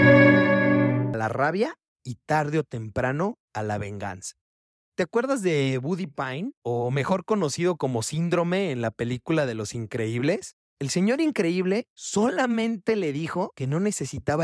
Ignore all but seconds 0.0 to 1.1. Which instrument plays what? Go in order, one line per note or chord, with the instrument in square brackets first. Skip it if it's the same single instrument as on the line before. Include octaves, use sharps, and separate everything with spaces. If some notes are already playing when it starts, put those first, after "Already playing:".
Already playing: [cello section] B2 G3 D4 C#5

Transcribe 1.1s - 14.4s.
la rabia y tarde o temprano a la venganza. ¿Te acuerdas de Woody Pine, o mejor conocido como síndrome en la película de Los Increíbles? El señor increíble solamente le dijo que no necesitaba